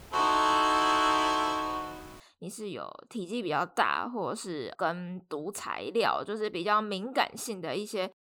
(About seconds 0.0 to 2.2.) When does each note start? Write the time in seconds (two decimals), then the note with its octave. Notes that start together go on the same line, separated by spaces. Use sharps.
0.13 D#4 E4 F#4 A4 C5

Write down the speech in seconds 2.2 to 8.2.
你是有体积比较大，或是跟毒材料，就是比较敏感性的一些。